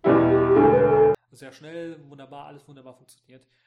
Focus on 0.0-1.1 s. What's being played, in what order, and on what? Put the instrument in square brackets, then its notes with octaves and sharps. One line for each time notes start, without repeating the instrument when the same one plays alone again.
[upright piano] E2 B2 G3 E4 [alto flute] G4
[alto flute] G4
G4
[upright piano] E1 D2 D3 [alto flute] A4
[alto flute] B4
A4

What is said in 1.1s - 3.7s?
Sehr schnell, wunderbar, alles wunderbar funktioniert.